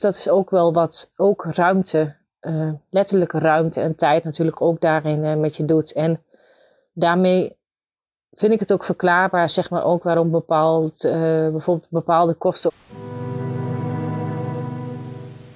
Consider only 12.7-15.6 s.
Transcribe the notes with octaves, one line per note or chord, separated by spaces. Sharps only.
A2 C3 D#3 E3 G3 B3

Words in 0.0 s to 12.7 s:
dat is ook wel wat ook ruimte, letterlijke ruimte en tijd natuurlijk ook daarin met je doet. En daarmee vind ik het ook verklaarbaar, zeg maar ook waarom bepaald, uh, bijvoorbeeld bepaalde kosten